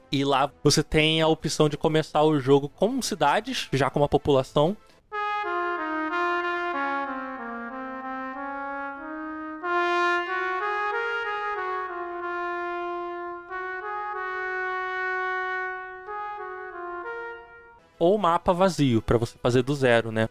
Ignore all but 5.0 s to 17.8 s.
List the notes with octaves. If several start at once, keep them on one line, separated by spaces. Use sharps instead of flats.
G#4
F4
D#4
F4
F4
C#4
C4
A#3
C4
C4
C#4
D#4
F4
F#4
G#4
A#4
G#4
F#4
F4
F4
F#4
G#4
F#4
G#4
F#4
F4
A#4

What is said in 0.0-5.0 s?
E lá você tem a opção de começar o jogo com cidades, já com uma população,